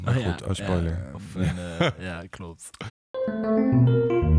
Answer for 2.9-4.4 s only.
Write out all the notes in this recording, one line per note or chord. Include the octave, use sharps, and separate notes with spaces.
C5
A3
A3
C4
B2
A#4
F4
D#2